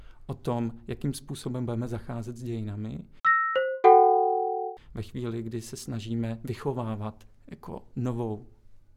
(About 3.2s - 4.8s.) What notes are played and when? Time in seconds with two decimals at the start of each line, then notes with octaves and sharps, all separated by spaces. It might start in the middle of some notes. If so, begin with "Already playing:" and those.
3.25 E6 A#6
3.56 C5
3.84 F#4 A4 F#5 G5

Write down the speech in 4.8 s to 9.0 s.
ve chvíli, kdy se snažíme vychovávat jako novou